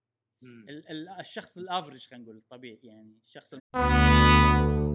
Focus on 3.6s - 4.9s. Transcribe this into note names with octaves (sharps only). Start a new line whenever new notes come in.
D2 B3